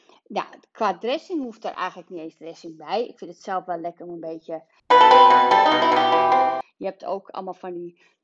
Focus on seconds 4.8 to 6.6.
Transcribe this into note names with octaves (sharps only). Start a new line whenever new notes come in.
B2 B4
A4
C4 B4
B2
G3 A4
D#4
B2
E4
B2 G4
E3
C4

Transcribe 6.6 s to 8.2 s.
Je hebt ook allemaal van die